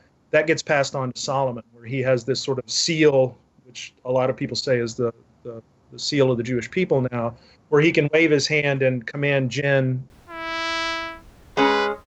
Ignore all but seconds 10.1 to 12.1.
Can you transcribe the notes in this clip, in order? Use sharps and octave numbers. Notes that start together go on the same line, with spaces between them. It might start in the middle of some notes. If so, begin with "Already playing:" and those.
E4
G#3 C#4 B4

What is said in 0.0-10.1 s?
that gets passed on to Solomon, where he has this sort of seal, which a lot of people say is the, the, the seal of the Jewish people now, where he can wave his hand and command jinn,